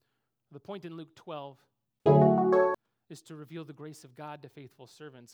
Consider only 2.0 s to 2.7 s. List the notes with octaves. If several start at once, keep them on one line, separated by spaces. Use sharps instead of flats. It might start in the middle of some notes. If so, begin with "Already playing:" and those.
F#2 D3 F#3 A3 E4 G#4
F#4
F#4
A4 C#5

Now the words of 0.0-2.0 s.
the point in Luke 12